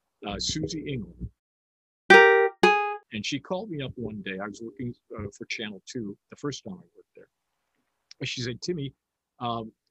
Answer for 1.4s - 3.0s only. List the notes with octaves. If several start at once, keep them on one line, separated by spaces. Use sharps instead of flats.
G4 A#4
G#4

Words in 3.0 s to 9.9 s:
And she called me up one day. I was working uh, for Channel 2 the first time I worked there. She said, Timmy, um,